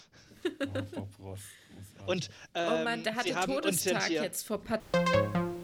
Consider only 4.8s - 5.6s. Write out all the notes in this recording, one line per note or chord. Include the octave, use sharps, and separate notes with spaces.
F3 C5
C5
G#2 C#5
F3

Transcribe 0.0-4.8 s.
Oh, Bob Ross. Und Oh ähm, Mann, der sie hatte haben uns Todestag hier, jetzt vor ein paar